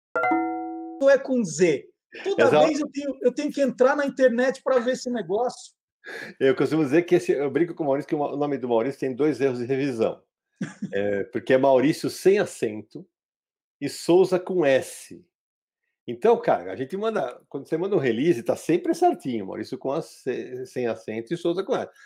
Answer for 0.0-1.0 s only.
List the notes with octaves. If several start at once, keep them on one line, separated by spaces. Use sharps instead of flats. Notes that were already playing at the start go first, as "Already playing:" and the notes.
B4
F#5
E4